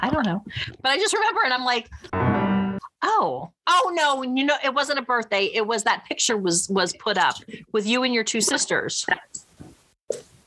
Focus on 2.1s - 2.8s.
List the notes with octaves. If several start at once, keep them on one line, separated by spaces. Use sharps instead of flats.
F#2
B2
G#2
G3